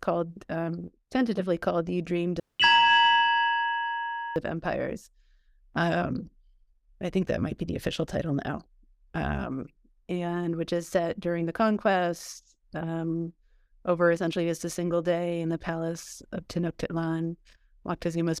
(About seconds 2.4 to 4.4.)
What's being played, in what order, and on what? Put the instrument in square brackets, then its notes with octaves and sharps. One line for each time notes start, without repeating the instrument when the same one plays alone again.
[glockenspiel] A#5 G#6 B6 E7 F#7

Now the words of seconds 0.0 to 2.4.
called um, tentatively called "You Dreamed